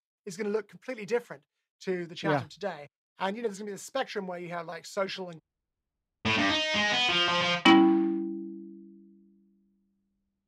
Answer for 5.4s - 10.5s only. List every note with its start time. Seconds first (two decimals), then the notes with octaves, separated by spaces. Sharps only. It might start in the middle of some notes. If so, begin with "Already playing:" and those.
6.25 A2
6.38 G2
6.49 D#4
6.74 G#3
6.92 B3
7.09 F3
7.29 F3
7.42 F3
7.65 G3 B3 C#4 E4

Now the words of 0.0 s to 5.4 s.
is going to look completely different to the chat yeah. of today. And you know, there's going to be a spectrum where you have like social and